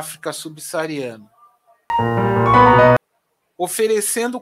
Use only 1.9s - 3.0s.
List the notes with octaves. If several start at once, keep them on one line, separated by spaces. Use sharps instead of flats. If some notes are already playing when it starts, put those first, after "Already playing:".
Already playing: A#5
A#2
G3
A#2
C#6
B3 B5
A#5
B2
D#5